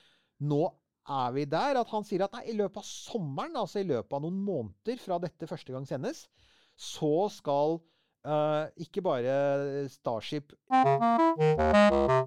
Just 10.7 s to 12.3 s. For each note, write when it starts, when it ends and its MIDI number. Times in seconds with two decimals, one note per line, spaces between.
10.72 10.81 60
10.84 10.95 49
11.00 11.16 58
11.18 11.30 64
11.38 11.52 51
11.58 11.68 39
11.73 11.89 56
11.90 12.07 37
12.07 12.19 48